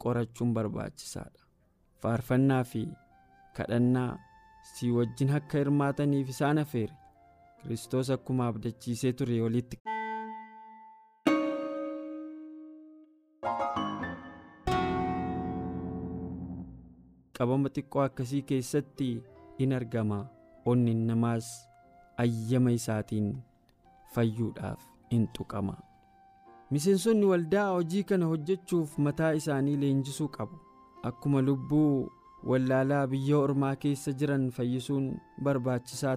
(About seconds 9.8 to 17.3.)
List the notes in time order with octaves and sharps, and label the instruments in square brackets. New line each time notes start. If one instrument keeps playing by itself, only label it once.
[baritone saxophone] A3
[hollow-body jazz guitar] D#4 C#5
[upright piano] C#5 D#5 F5 G#5 A#5 C6
C#5 F5 G#5 D#6
G#1 D#3 C#6 F#7
F2 C4 A6
[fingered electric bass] B1 F2 C3 [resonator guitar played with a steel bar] A2 F#4